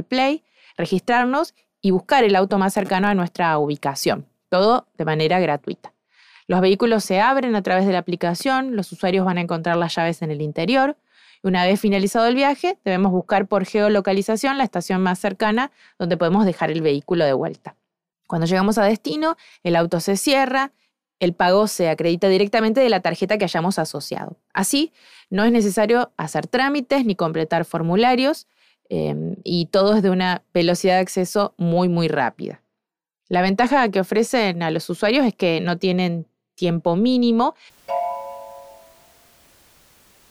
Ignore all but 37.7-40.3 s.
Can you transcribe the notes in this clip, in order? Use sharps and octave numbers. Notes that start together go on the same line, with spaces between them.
C#5 E5 F5 A5 B5